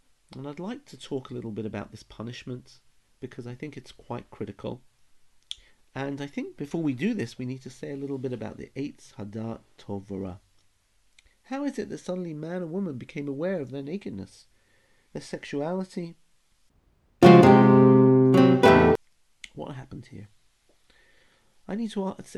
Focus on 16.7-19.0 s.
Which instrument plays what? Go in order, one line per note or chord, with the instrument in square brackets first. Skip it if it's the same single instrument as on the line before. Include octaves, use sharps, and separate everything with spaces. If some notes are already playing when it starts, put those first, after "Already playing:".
[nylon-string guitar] C#3 F3 G#3 [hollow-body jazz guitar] F4 F#4 C5
[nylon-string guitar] C3 G4 [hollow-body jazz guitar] G#3
[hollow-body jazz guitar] F#3 C4
[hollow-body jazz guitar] E2 A3 B4 [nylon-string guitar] D#4 G4 A4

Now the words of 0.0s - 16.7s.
And I'd like to talk a little bit about this punishment because I think it's quite critical. And I think before we do this, we need to say a little bit about the Eitz Hadat Tovara. How is it that suddenly man and woman became aware of their nakedness, their sexuality?